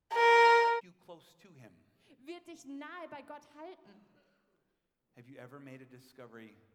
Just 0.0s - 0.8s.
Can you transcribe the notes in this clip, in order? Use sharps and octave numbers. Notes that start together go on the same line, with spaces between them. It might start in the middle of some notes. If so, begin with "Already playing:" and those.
A#4